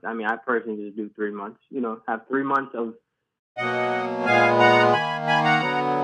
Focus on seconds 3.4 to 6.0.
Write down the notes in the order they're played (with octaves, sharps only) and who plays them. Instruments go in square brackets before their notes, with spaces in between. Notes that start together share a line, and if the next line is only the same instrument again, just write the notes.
[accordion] B2 F#3 A#3 D#5 F#5
A#2 G#3 B3 F5 G#5
F#5 A#5
D#3 A#3 G#5 B5
G#5 B5
F#5 A#5
D3 F#3 B3